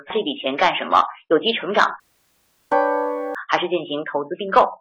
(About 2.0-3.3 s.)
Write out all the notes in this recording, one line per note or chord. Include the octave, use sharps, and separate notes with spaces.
D4 B4 C#5 G5